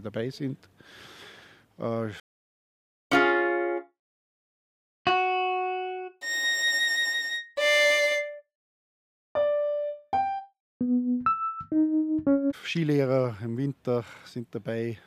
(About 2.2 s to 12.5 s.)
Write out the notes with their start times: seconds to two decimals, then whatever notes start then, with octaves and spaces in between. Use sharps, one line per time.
3.11 C#4 F4 G#4
5.07 F#4
6.25 A#6
7.59 D5 C7
9.35 D5
10.13 G5
10.81 B3
11.26 E6
11.72 D#4
12.27 C#4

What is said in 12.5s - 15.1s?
Skilehrer im Winter sind dabei